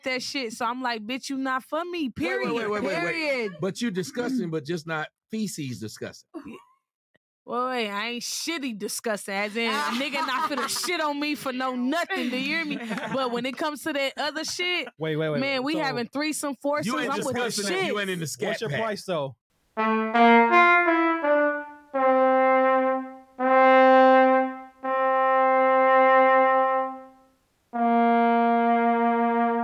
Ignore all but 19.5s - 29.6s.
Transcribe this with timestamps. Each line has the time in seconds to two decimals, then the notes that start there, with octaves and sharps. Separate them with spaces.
19.77 A3
20.14 A#3
20.51 F4
20.86 E4
21.23 D4
21.96 C4
23.41 C4
24.85 C4
27.75 A#3